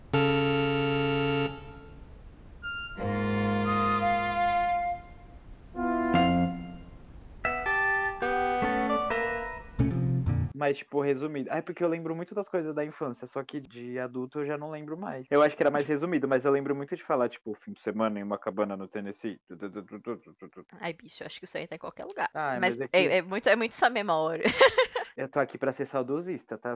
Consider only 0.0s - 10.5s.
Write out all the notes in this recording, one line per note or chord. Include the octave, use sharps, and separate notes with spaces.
C#3 A4 F6
F6
G#2 A#3 F4
D#6
F5
F5
B3 E4 F4
F2 F5
B3 E5
G4 A5
B3 G4
A3 C#4 A4
D5
A#3 B4 E5 A#5
C2 A#2 A3 C#4
C3 F3
F2 A#2 D3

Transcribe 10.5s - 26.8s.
Mas, tipo, resumido. Ah, é porque eu lembro muito das coisas da infância, só que de adulto eu já não lembro mais. Eu acho que era mais resumido, mas eu lembro muito de falar, tipo, fim de semana em uma cabana no Tennessee. Ai, bicho, eu acho que isso aí tá em qualquer lugar. Ah, mas mas é que- é, é muito, é muito sua memória. Eu tô aqui pra ser saudosista, tá?